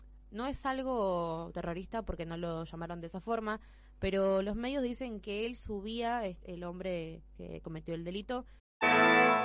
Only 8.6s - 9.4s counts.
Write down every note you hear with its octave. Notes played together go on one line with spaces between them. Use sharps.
A2 E3 B3 E4 F4 A5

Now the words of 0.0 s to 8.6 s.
no es algo terrorista porque no lo llamaron de esa forma, pero los medios dicen que él subía, el hombre que cometió el delito,